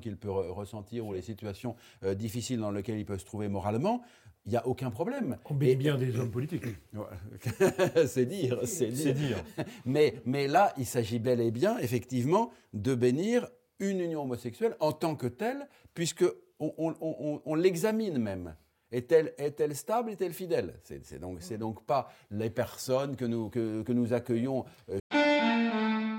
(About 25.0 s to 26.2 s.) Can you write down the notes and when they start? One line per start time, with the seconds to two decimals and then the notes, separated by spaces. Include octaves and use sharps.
25.11 D4
25.41 A#3
25.70 A3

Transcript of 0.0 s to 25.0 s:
qu'il peut ressentir ou les situations euh, difficiles dans lesquelles il peut se trouver moralement, il n'y a aucun problème. On bénit bien des hommes politiques. c'est dire, c'est dire. dire. mais, mais là, il s'agit bel et bien, effectivement, de bénir une union homosexuelle en tant que telle, puisque on, on l'examine même. Est-elle est stable, est-elle fidèle C'est donc c'est donc pas les personnes que nous que, que nous accueillons, euh,